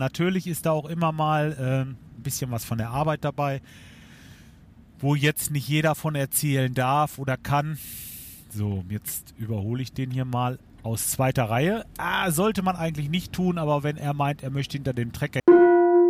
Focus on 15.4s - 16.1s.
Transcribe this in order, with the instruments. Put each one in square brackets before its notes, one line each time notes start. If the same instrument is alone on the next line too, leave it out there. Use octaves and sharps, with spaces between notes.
[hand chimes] F4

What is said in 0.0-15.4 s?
Natürlich ist da auch immer mal äh, ein bisschen was von der Arbeit dabei, wo jetzt nicht jeder von erzählen darf oder kann. So, jetzt überhole ich den hier mal aus zweiter Reihe. Ah, sollte man eigentlich nicht tun, aber wenn er meint, er möchte hinter dem Trecker